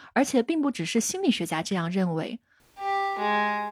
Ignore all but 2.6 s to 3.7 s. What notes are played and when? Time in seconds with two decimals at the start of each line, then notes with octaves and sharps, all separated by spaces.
2.79 G4
3.19 G#3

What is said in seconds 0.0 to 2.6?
而且并不只是心理学家这样认为。